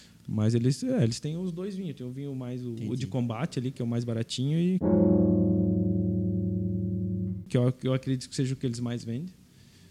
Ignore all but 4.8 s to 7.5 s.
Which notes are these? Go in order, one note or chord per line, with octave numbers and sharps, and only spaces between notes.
E2 G#2 F3 F#3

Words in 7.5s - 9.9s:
que eu, que eu acredito que seja o que eles mais vendem.